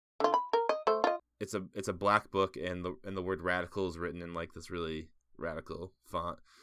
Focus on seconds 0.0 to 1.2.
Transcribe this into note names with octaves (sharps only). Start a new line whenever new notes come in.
D3 F4
B5
A#4
D#5
A3 C5
F4 D#5